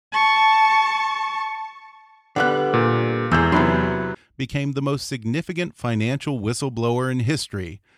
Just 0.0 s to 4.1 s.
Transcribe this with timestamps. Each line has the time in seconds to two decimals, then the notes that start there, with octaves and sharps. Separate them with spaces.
0.12 A5 C#6
2.36 D3 G3 B3 F#5 F#6
2.74 A#2
3.31 E2 E3 G#3 E6 G6
3.52 C3 F#3 B3 E4 C6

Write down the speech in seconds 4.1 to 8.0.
became the most significant financial whistleblower in history